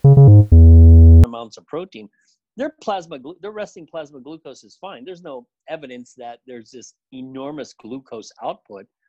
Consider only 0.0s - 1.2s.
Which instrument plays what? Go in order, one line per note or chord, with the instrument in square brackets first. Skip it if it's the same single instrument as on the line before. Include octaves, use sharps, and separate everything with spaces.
[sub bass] C#3
C#3
G#2
E2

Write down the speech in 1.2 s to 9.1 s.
amounts of protein. Their plasma, their resting plasma glucose is fine. There's no evidence that there's this enormous glucose output